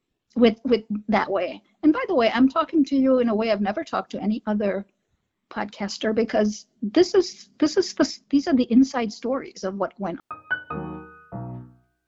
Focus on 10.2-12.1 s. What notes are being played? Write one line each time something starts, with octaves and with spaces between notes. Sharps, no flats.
D#6
F#6
D#2 D#3 F#3 D#6
B1 B2 F#3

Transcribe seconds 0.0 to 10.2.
with with that way. And by the way, I'm talking to you in a way I've never talked to any other podcaster because this is this is the, these are the inside stories of what went